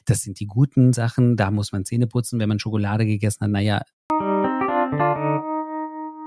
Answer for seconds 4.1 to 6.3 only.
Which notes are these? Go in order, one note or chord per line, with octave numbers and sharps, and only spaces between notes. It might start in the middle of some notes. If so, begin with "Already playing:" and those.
Already playing: D#4
G3
C4
G4
C4 D4 F4
D3
D4 F4
D3 D#4